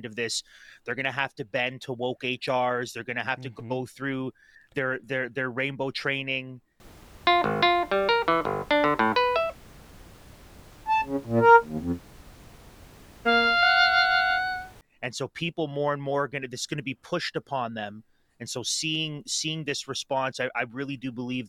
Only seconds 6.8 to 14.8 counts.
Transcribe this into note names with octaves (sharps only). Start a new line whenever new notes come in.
F4
G#1
F4
G3
A#4
E3
G1
D4
D3
A2
B4
E5
A5
C#3
A#2
A#4
D#2
F2
A#3 F5
F#5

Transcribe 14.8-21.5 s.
and so people more and more are going to this is going to be pushed upon them and so seeing seeing this response, I, I really do believe